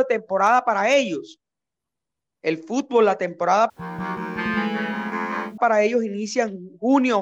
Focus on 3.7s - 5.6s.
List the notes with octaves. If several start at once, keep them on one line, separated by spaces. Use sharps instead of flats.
D#2 F3
D#2 F#3
D#2 A3
F3 A3
A3
E3 G#3
C#3
F2
F2
G2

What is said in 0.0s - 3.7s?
temporada para ellos. El fútbol, la temporada